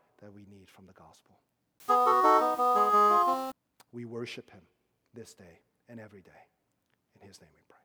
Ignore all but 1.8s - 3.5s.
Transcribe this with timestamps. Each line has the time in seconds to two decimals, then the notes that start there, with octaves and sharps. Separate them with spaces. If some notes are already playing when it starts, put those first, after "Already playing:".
1.89 B3 G#4
2.06 F#4 A4
2.23 D#4 A4
2.40 B3
2.58 B3
2.75 G#3 G#4
2.93 G#3
3.10 F4
3.27 C4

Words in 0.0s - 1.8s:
that we need from the gospel.